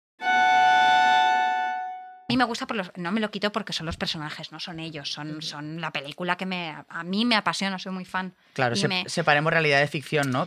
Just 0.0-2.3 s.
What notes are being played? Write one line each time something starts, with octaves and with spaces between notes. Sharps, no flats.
F#5 A5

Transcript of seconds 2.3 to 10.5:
mí me gusta por los. No me lo quito porque son los personajes, no son ellos, son, son la película que me, a mí me apasiona, soy muy fan. Claro, Y se- me- separemos realidad de ficción, ¿no?